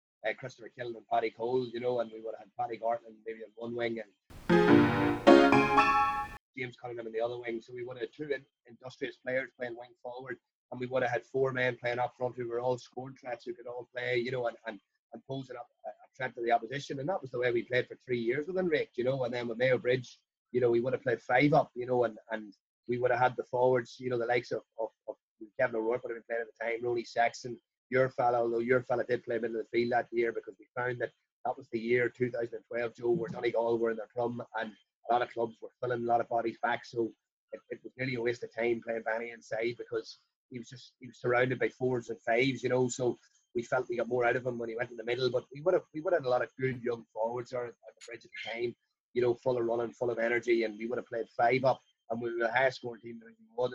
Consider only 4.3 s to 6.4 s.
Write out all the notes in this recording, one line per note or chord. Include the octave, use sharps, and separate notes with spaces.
F3 G#4
G2 A#2 D3
G#3 C#4 D#4 F4 C#5 F5
C#3 G#5 C6 D7 D#7
G#5 C#6 E6 A6 D#7 E7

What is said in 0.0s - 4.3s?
uh, Christopher Killen, and Paddy Cole. You know, and we would have had Paddy Gartland maybe on one wing and